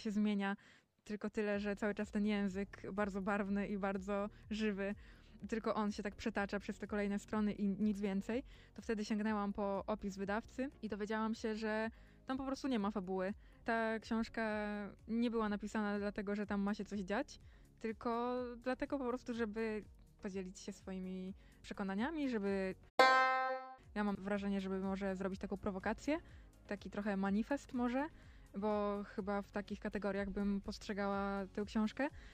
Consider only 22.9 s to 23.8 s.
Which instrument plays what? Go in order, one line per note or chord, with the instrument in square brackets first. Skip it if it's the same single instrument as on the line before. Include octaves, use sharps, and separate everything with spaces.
[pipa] C4